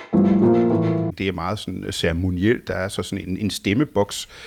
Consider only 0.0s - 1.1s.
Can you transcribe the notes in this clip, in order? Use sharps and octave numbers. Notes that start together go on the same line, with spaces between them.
G2 F3 A3 E4
E4
A#2 F3 A#3 F4
A2 E3 A3